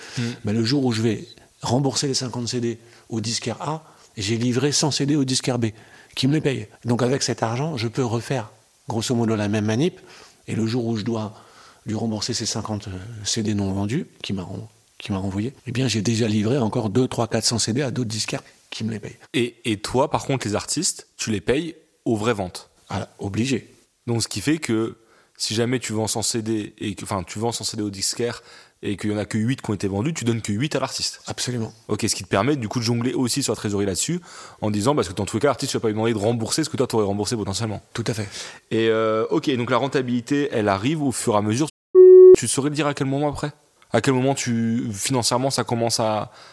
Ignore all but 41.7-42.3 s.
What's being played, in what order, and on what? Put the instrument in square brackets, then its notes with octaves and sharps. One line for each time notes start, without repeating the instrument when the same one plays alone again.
[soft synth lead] F#4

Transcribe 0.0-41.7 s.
mm. ben, Le jour où je vais rembourser les 50 CD au disquaire A, j'ai livré 100 CD au disquaire B qui me les paye. Donc avec cet argent, je peux refaire grosso modo la même manip et le jour où je dois lui rembourser ces 50 euh, CD non vendus qui m'a qui m'a renvoyé, eh bien j'ai déjà livré encore 2, 3, 400 CD à d'autres disquaires qui me les payent. Et, et, toi, par contre, les artistes, tu les payes aux vraies ventes ah, Obligé. Donc ce qui fait que si jamais tu vends 100 CD, et que, enfin tu vends 100 CD au disquaire et qu'il y en a que 8 qui ont été vendus, tu donnes que 8 à l'artiste. Absolument. Ok, ce qui te permet du coup de jongler aussi sur la trésorerie là-dessus, en disant parce que dans tous les cas, l'artiste ne va pas lui demander de rembourser ce que toi tu aurais remboursé potentiellement. Tout à fait. Et euh, ok, donc la rentabilité, elle arrive au fur et à mesure.